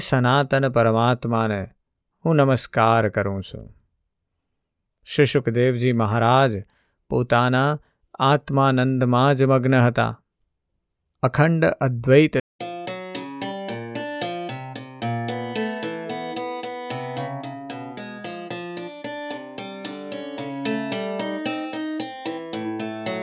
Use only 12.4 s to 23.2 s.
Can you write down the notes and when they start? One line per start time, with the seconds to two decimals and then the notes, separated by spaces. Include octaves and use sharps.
12.60 F3
12.87 F#3
13.15 C#3
13.41 G3
13.68 A#2
13.95 D4
14.21 F3
14.49 C3
14.75 C3
15.02 A#2
15.28 B3
15.55 A3
15.83 E3
16.09 B3
16.36 B3
16.63 B3
16.90 C3
17.17 C#3
17.43 C#3
17.70 B2
17.97 G#3
18.24 F3
18.50 F3
18.77 D4
19.04 D4
19.30 C3
19.58 G3
19.85 D3
20.12 C#4
20.38 C#3
20.65 A3
20.92 G3
21.19 D#4
21.45 C4
21.73 D#4
22.00 C4
22.25 E3
22.53 A2
22.80 A3
23.06 F#3